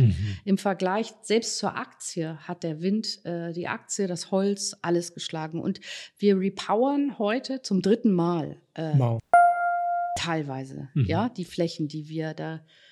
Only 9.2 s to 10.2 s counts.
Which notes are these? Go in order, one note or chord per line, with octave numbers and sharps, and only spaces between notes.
F5